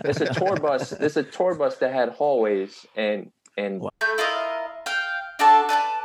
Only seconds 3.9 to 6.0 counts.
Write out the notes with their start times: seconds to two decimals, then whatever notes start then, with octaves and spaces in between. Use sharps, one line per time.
4.01 A3 B5 G6
4.18 E4 F4 A#4 D#5
4.86 F5 G5
5.39 D4 F#4 A4 A5
5.69 B4 D5 F#5 A5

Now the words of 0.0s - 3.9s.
It's a tour bus it's a tour bus that had hallways and and Wow.